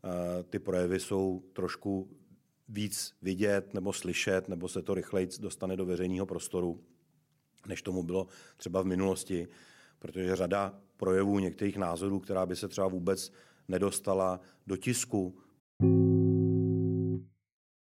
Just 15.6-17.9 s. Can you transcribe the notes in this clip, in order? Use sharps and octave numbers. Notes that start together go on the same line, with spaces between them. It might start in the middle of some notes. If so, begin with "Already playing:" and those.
G#2 E3 C4 F#4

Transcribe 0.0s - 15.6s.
ty projevy jsou trošku víc vidět nebo slyšet, nebo se to rychleji dostane do veřejného prostoru než tomu bylo třeba v minulosti, protože řada projevů některých názorů, která by se třeba vůbec nedostala do tisku,